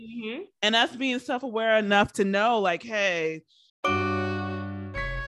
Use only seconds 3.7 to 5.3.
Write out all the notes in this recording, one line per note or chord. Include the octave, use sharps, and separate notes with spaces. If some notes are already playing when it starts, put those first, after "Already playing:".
G2 D4 F#4 C#5 D6 D7
F1 C#5 B6 C#7